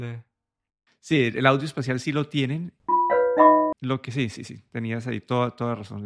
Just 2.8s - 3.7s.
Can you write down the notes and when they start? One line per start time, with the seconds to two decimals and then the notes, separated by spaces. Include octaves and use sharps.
2.89 F4
3.10 B4 C#5 F5
3.37 D#4 D#5 E5 F#5 B5 D6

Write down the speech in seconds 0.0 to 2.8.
Eh, sí, el audio espacial sí lo tienen.